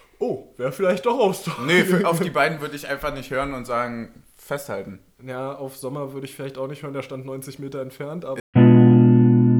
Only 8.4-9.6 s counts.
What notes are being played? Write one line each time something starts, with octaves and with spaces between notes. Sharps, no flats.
B2 G#3 B3 D4 F4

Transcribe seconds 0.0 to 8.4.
oh, wäre vielleicht doch Tor. Nee, für, auf die beiden würde ich einfach nicht hören und sagen, festhalten. Ja, auf Sommer würde ich vielleicht auch nicht hören, der stand 90 Meter entfernt, aber.